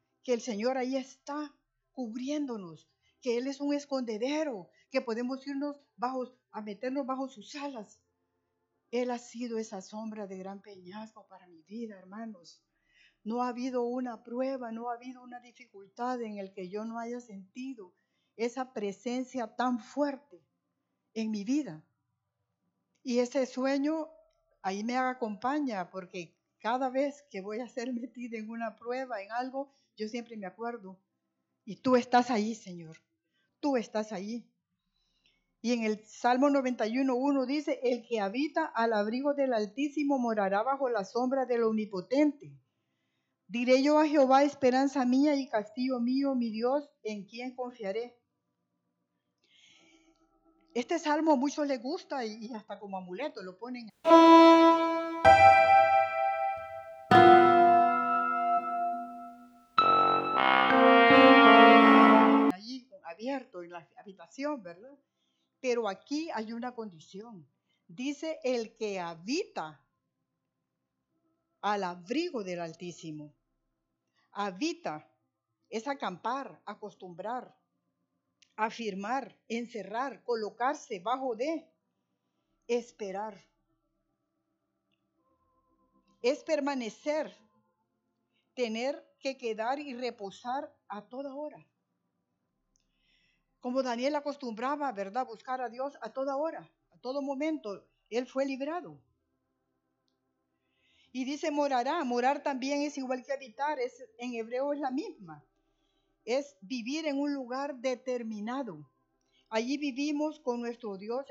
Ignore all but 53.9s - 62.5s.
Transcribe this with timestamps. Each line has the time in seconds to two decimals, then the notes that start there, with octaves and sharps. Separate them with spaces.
54.07 E4
55.25 E5 G5
57.11 B3 F4 F5 E6
59.78 F#1 E6
60.34 C2
60.70 A#3 C4 G6
61.10 C4 C#4
61.46 A3
61.81 C2